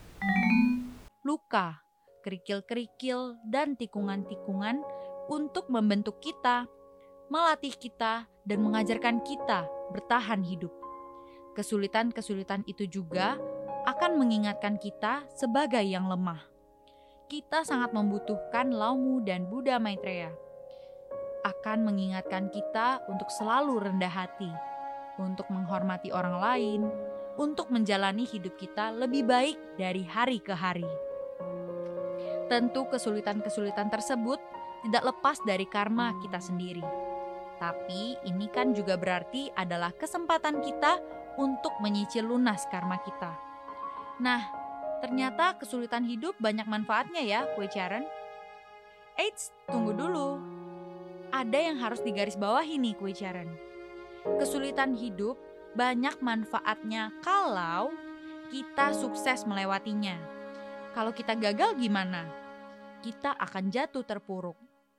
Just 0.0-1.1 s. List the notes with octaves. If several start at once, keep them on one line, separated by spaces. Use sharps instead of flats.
G3
F#3
A#3
A3
B3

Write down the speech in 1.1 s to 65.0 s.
luka, kerikil-kerikil, dan tikungan-tikungan untuk membentuk kita, melatih kita, dan mengajarkan kita bertahan hidup. Kesulitan-kesulitan itu juga akan mengingatkan kita sebagai yang lemah. Kita sangat membutuhkan Laumu dan Buddha Maitreya. Akan mengingatkan kita untuk selalu rendah hati, untuk menghormati orang lain, untuk menjalani hidup kita lebih baik dari hari ke hari. Tentu kesulitan-kesulitan tersebut tidak lepas dari karma kita sendiri. Tapi ini kan juga berarti adalah kesempatan kita untuk menyicil lunas karma kita. Nah, ternyata kesulitan hidup banyak manfaatnya ya, kue Sharon. Eits, tunggu dulu. Ada yang harus digarisbawahi nih kue Sharon. Kesulitan hidup banyak manfaatnya kalau kita sukses melewatinya. Kalau kita gagal gimana? Kita akan jatuh terpuruk.